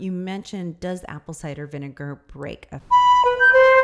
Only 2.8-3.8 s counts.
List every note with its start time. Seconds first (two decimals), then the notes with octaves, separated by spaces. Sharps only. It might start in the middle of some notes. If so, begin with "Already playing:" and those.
2.91 B5
3.25 B4
3.39 G6
3.53 C5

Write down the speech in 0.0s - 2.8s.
you mentioned does apple cider vinegar break a